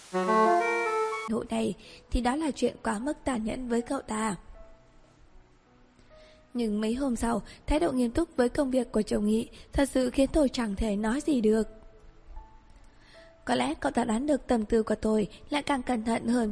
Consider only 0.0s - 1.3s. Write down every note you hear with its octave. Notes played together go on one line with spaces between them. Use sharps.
F#3
A3
F4
A#4
A4
C#6